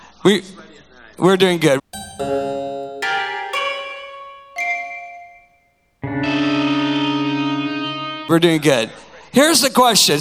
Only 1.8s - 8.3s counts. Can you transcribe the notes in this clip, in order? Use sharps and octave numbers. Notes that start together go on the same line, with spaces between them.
G5
C#3
G4 G#4 A#4 A6
C#5 C#6 D7 F#7
F5 C7 D7
C#3 D4
D#4 E5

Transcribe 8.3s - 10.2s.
We're doing good. Here's the question.